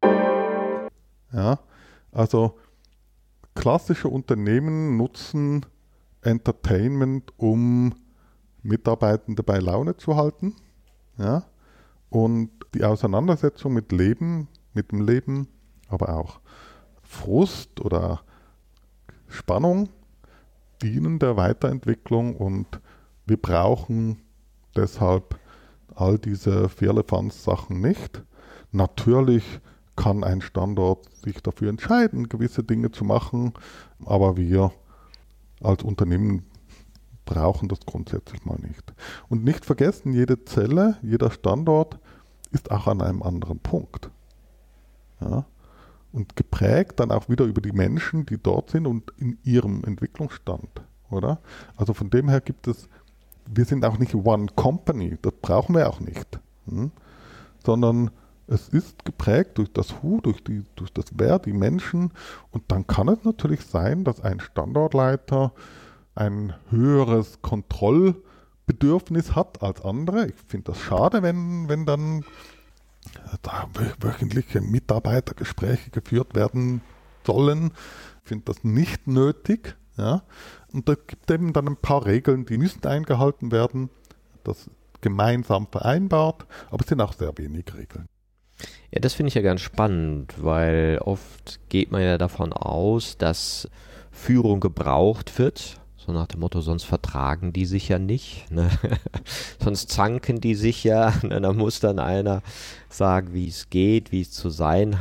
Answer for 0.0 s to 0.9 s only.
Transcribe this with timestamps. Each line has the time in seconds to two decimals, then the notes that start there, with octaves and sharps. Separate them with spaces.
0.03 G3 A3 D#4 C5 D5 G5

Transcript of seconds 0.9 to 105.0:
Ja, also klassische Unternehmen nutzen Entertainment, um Mitarbeitende bei Laune zu halten. Ja, und die Auseinandersetzung mit Leben, mit dem Leben, aber auch Frust oder Spannung dienen der Weiterentwicklung und wir brauchen deshalb all diese Firlefanz-Sachen nicht. Natürlich kann ein Standort sich dafür entscheiden, gewisse Dinge zu machen, aber wir als Unternehmen brauchen das grundsätzlich mal nicht. Und nicht vergessen, jede Zelle, jeder Standort ist auch an einem anderen Punkt. Ja? und geprägt dann auch wieder über die Menschen, die dort sind und in ihrem Entwicklungsstand, oder? Also von dem her gibt es, wir sind auch nicht One Company, das brauchen wir auch nicht, hm? sondern es ist geprägt durch das Who, durch, die, durch das Wer, die Menschen und dann kann es natürlich sein, dass ein Standortleiter ein höheres Kontrollbedürfnis hat als andere. Ich finde das schade, wenn, wenn dann da wöchentliche Mitarbeitergespräche geführt werden sollen. Ich finde das nicht nötig. Ja? Und da gibt es eben dann ein paar Regeln, die müssen eingehalten werden. Das gemeinsam vereinbart, aber es sind auch sehr wenig Regeln. Ja, das finde ich ja ganz spannend, weil oft geht man ja davon aus, dass Führung gebraucht wird, nach dem Motto, sonst vertragen die sich ja nicht. Ne? sonst zanken die sich ja. Ne? Da muss dann einer sagen, wie es geht, wie es zu sein